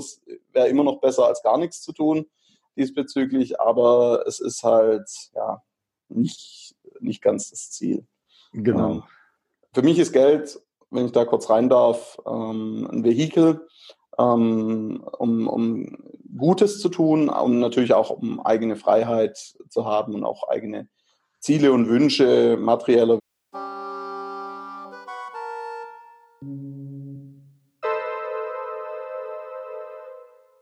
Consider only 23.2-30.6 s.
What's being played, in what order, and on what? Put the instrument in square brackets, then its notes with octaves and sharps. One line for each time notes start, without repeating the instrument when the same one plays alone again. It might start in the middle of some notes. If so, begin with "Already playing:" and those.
[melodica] G3 C#4 G4
B4
F#5 B5 C#6
A#4 A5
[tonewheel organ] C#3
[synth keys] A4 B4 C5 D#5 E6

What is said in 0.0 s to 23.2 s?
es wäre immer noch besser als gar nichts zu tun diesbezüglich, aber es ist halt ja nicht nicht ganz das Ziel. Genau. Ähm, für mich ist Geld, wenn ich da kurz rein darf, ähm, ein Vehikel, ähm, um, um Gutes zu tun und natürlich auch um eigene Freiheit zu haben und auch eigene Ziele und Wünsche materieller